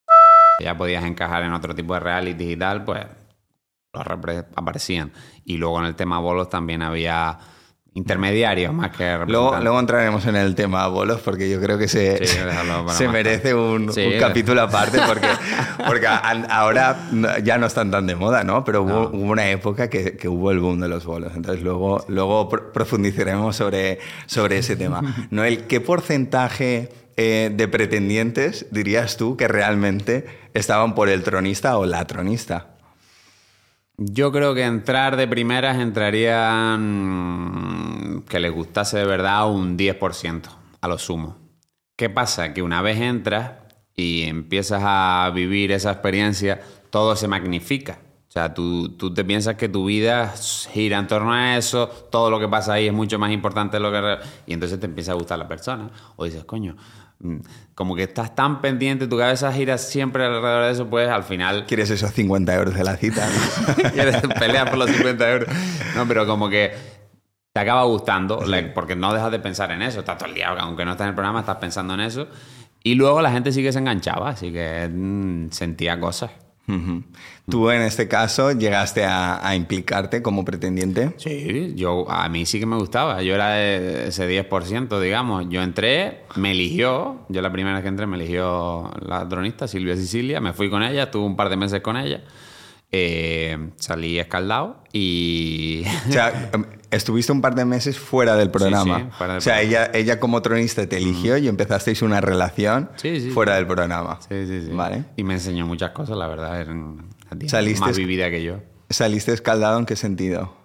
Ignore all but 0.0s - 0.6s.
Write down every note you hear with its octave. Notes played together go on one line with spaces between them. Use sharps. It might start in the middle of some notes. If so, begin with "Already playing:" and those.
E5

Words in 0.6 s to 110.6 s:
ya podías encajar en otro tipo de reality y tal, pues los aparecían. Y luego en el tema bolos también había intermediarios más que Luego, entraremos en el tema bolos porque yo creo que se, Sí, se merece un, Sí. un capítulo aparte porque, porque a- ahora ya no están tan de moda, ¿no? Pero hubo, hubo una época que, que hubo el boom de los bolos. Entonces luego, luego pro- profundizaremos sobre, sobre ese tema. Noel, ¿qué porcentaje eh, de pretendientes dirías tú que realmente estaban por el tronista o la tronista? Yo creo que entrar de primeras entrarían mm, que les gustase de verdad un 10% a lo sumo. ¿Qué pasa? Que una vez entras y empiezas a vivir esa experiencia, todo se magnifica. O sea, tú, tú te piensas que tu vida gira en torno a eso, todo lo que pasa ahí es mucho más importante de lo que... Y entonces te empieza a gustar la persona. O dices, coño, mm, como que estás tan pendiente, tu cabeza gira siempre alrededor de eso, pues al final ¿Quieres esos 50 euros de la cita? Quieres pelear por los 50 euros. No, pero como que te acaba gustando, like, porque no dejas de pensar en eso. Estás todo el día, aunque no estás en el programa, estás pensando en eso. Y luego la gente sí que se enganchaba, así que mm, sentía cosas. Tú en este caso llegaste a, a implicarte como pretendiente. Sí, yo, a mí sí que me gustaba. Yo era de ese 10%, digamos. Yo entré, me eligió. Yo la primera vez que entré me eligió la dronista, Silvia Sicilia. Me fui con ella, estuve un par de meses con ella. Eh, salí escaldado y... O sea, estuviste un par de meses fuera del programa. sí, fuera del o sea, programa. ella, ella como tronista te eligió y empezasteis una relación Sí, sí, fuera sí. del programa. Sí, sí, sí. Vale. Y me enseñó muchas cosas, la verdad. Saliste- más vivida que yo. ¿Saliste escaldado en qué sentido?